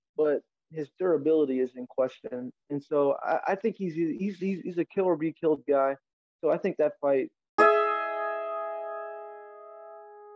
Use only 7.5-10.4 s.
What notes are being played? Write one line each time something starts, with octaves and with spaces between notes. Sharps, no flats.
G#4 D#5 E5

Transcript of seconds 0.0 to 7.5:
but his durability is in question. And so I, I think he's, he's he's he's a kill or be killed guy. So I think that fight,